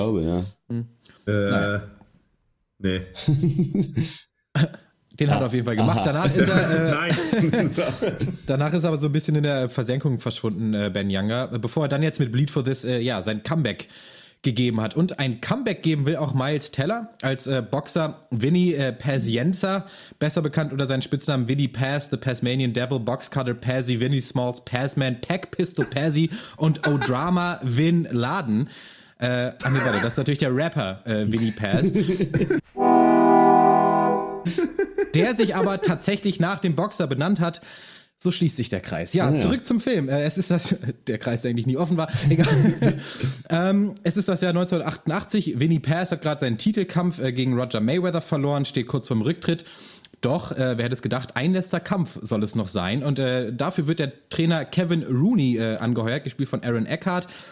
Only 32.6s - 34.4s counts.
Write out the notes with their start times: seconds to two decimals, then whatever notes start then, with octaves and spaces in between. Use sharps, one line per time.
32.77 E3 G#3 B3 G4 G5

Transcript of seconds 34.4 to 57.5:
der sich aber tatsächlich nach dem Boxer benannt hat. So schließt sich der Kreis. Ja, ja. zurück zum Film. Äh, es ist das, der Kreis, der eigentlich nie offen war. Egal. ähm, es ist das Jahr 1988. Vinny Paz hat gerade seinen Titelkampf äh, gegen Roger Mayweather verloren, steht kurz vorm Rücktritt. Doch, äh, wer hätte es gedacht, ein letzter Kampf soll es noch sein. Und äh, dafür wird der Trainer Kevin Rooney äh, angeheuert, gespielt von Aaron Eckhart,